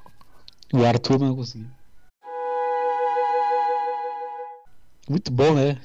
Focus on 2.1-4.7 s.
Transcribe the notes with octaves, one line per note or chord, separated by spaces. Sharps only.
B4 G#5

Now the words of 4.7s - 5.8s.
Muito bom, né?